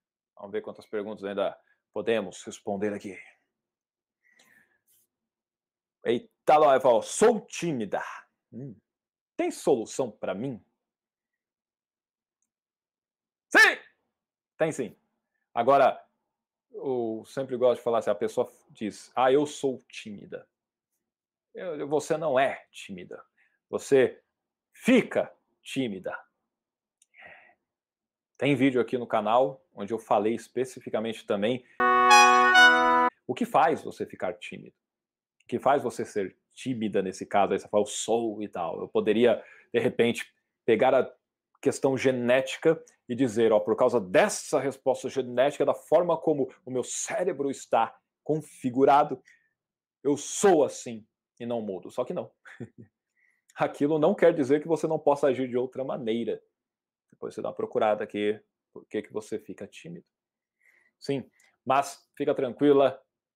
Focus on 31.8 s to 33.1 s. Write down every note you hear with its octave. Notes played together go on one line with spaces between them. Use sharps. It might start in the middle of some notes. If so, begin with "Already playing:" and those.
Already playing: B3 F#4
G#5
B3 E4 F#5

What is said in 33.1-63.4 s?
o que faz você ficar tímido. O que faz você ser tímida nesse caso. Aí você fala, eu sou e tal. Eu poderia, de repente, pegar a questão genética e dizer, ó, por causa dessa resposta genética, da forma como o meu cérebro está configurado, eu sou assim e não mudo. Só que não. Aquilo não quer dizer que você não possa agir de outra maneira. Depois você dá uma procurada aqui, por que, que você fica tímido. Sim, mas fica tranquila,